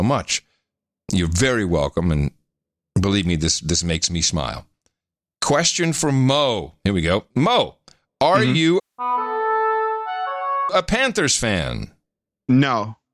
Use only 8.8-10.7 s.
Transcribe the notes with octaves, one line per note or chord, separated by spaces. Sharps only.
B3
A4
F#5
C#5